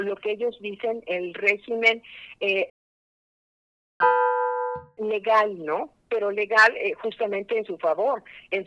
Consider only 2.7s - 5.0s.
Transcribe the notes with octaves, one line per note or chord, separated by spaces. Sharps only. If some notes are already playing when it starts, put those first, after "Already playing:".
B4 A5 B5 D#6 F6 G6